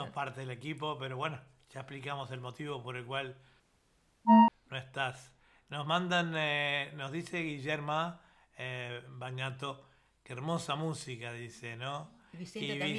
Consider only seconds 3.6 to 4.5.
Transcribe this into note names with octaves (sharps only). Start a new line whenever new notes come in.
A3 A#5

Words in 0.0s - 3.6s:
Sos parte del equipo, pero bueno, ya explicamos el motivo por el cual